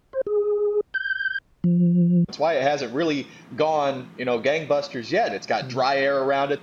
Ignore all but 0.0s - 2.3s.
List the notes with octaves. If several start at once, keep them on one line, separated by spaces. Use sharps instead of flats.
C5
G#4
G6
F3